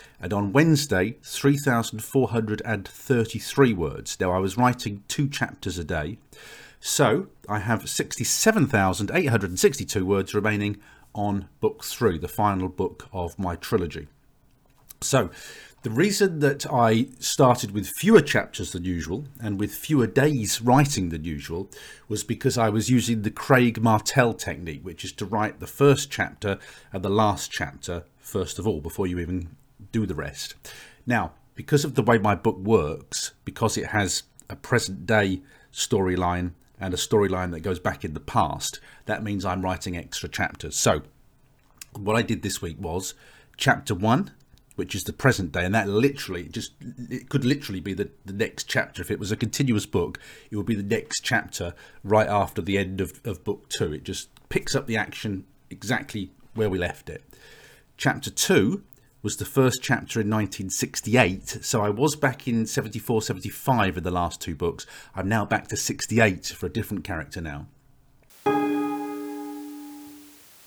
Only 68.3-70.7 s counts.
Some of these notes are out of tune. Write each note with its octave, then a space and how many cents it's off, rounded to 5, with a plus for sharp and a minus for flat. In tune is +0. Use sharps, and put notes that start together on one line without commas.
D3 +0 G#4 +0 G#5 -25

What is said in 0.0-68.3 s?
and on Wednesday, 3,433 words. Now, I was writing two chapters a day, so I have 67,862 words remaining on book three, the final book of my trilogy. So, the reason that I started with fewer chapters than usual and with fewer days writing than usual was because I was using the Craig Martelle technique, which is to write the first chapter and the last chapter first of all before you even do the rest. Now, because of the way my book works, because it has a present day storyline and a storyline that goes back in the past, that means I'm writing extra chapters. So, what I did this week was chapter one which is the present day, and that literally just it could literally be the, the next chapter. If it was a continuous book, it would be the next chapter right after the end of, of book two. It just picks up the action exactly where we left it. Chapter two was the first chapter in 1968, so I was back in 74, 75 in the last two books. I'm now back to 68 for a different character now.